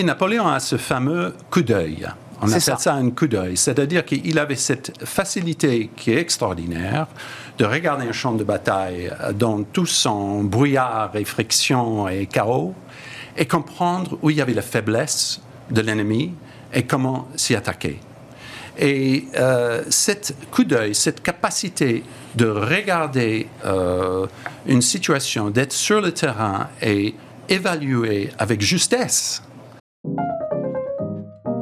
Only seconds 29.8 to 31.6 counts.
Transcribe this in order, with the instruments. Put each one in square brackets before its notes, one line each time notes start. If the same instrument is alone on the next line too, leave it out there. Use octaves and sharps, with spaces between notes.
[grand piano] F#2 C#3 E3 G3 B3
F5
E5
D#5
C#3 F3 G#3 B3 D5
C5
C5
C#5
G#2 E3 G3 D#5
B2 G3 A#3 D#5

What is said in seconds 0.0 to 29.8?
Napoléon a ce fameux coup d'œil. On appelle ça. ça. un coup d'œil. C'est-à-dire qu'il avait cette facilité qui est extraordinaire de regarder un champ de bataille dans tout son brouillard et friction et chaos et comprendre où il y avait la faiblesse de l'ennemi et comment s'y attaquer. Et euh, cette coup d'œil, cette capacité de regarder euh, une situation, d'être sur le terrain et évaluer avec justesse